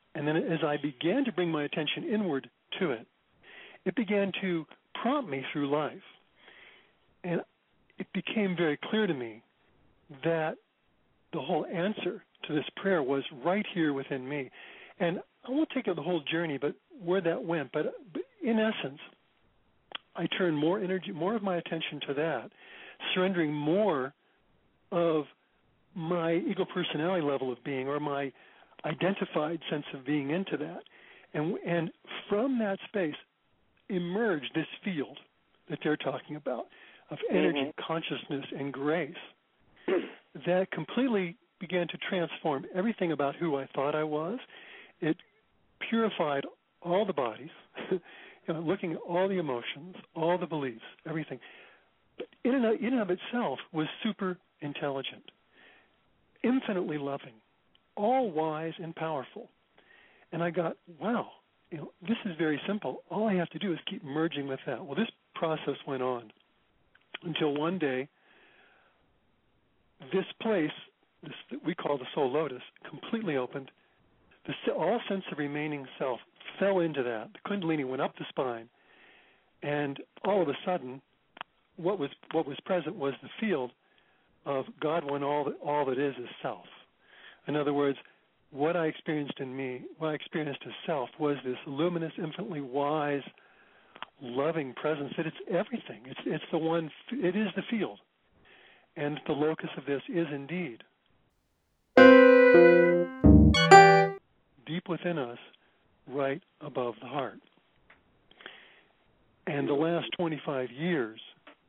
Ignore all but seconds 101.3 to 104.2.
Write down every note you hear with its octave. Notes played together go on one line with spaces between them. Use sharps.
C4 B4
F3
D2 G2 D#3
E3 D5 C#6 F#6
G4 D7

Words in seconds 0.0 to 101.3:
And then as I began to bring my attention inward to it, it began to prompt me through life. And it became very clear to me that the whole answer to this prayer was right here within me. And I won't take you the whole journey, but where that went. But, but in essence, I turned more energy, more of my attention to that, surrendering more of my ego personality level of being or my identified sense of being into that. And and from that space emerged this field that they're talking about of energy, mm-hmm. consciousness, and grace that completely began to transform everything about who I thought I was. It purified all the bodies, you know, looking at all the emotions, all the beliefs, everything. But in and of, in and of itself was super intelligent, infinitely loving, all wise and powerful. And I got, wow, you know, this is very simple. All I have to do is keep merging with that. Well, this process went on until one day, this place, this that we call the soul lotus, completely opened. The, all sense of remaining self fell into that. The kundalini went up the spine, and all of a sudden, what was what was present was the field of God when all that all that is is self. In other words, what I experienced in me, what I experienced as self, was this luminous, infinitely wise, loving presence. That it's everything. It's it's the one. It is the field, and the locus of this is indeed